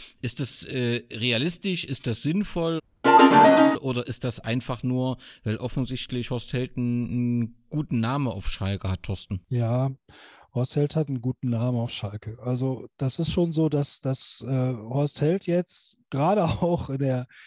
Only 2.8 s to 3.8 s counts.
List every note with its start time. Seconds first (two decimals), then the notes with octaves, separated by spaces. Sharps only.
3.04 C#4 F4 A#4 D5 A5
3.18 C4 C#4 F4 G#4 A#4 D5
3.30 D3 F#3 G3 A3 A#3 D4
3.44 F#3 G#3 B3 C#4 D#5
3.57 C#4 D#4